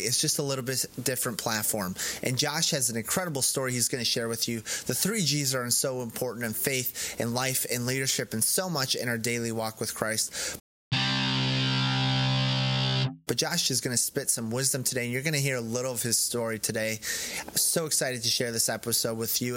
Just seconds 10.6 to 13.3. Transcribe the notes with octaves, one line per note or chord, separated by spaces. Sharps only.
C3 G3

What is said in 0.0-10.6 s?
It's just a little bit different platform. And Josh has an incredible story he's going to share with you. The three G's are so important in faith and life and leadership and so much in our daily walk with Christ.